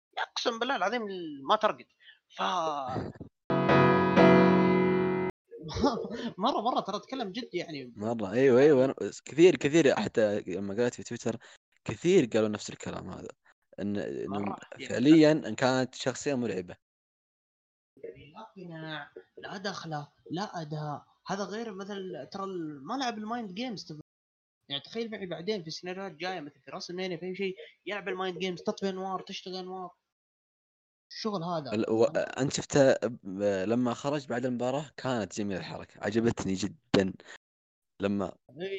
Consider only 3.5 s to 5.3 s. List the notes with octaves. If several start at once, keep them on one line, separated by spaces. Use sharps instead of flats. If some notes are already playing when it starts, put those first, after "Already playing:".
Already playing: C#3 F#3 B3 E4
C#3 F#3 B3 E4
C#3 F#3 B3 E4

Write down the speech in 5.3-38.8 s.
مرة مرة ترى أتكلم جد يعني. مرة. أيوه أيوه. كثير كثير حتى لما قرأت في تويتر كثير قالوا نفس الكلام هذا. إن إنه فعليا إن كانت شخصية مرعبة. يعني لا قناع لا دخلة لا أداء. هذا غير مثل ترى ما لعب ال mind games يعني تخيل معي بعدين في سيناريوهات جاية مثل في رسلمانيا في شيء يلعب ال mind games تطفي أنوار تشتغل أنوار. الشغل هذا. و... أنت شفته لما خرج بعد المباراة كانت جميلة الحركة عجبتني جدا. لما